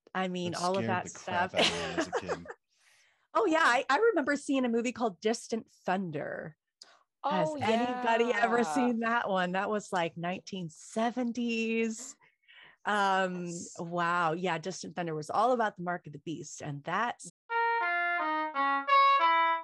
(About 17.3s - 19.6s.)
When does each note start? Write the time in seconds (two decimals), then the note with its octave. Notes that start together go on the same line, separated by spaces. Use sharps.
17.50 A#4
17.81 F4
18.19 D#4
18.55 C#4
18.88 C#5
19.20 E4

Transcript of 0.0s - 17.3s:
I mean, all of that stuff. of me as a kid. oh yeah. I, I remember seeing a movie called Distant Thunder. Oh, Has Oh, anybody ever seen that one? That was like 1970s. Um, Yes. wow. Yeah, Distant Thunder was all about the mark of the beast, and that Mhm.